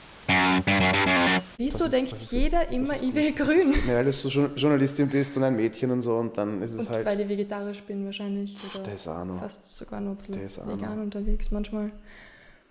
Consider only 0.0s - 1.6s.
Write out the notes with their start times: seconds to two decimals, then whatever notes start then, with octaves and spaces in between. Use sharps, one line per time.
0.29 F#2
0.68 G2
0.80 F#2
0.93 G2
1.06 F#2
1.16 F2
1.26 F#2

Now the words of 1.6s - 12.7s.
Wieso Das ist- denkt das ist- jeder das immer, ist ich will grün? Ja, weil du so Jour- Journalistin bist und ein Mädchen und so und dann ist es Und halt. weil ich vegetarisch bin wahrscheinlich. Oder Das auch noch. fast sogar noch Das vegan unterwegs manchmal.